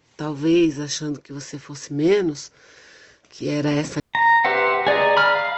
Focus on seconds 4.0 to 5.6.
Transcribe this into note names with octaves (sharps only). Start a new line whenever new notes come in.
A#5
G4 B4 C5 E5 F#5
G#4 D5 D#5 A#5
B5 F6
F5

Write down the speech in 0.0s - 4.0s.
talvez achando que você fosse menos, que era essa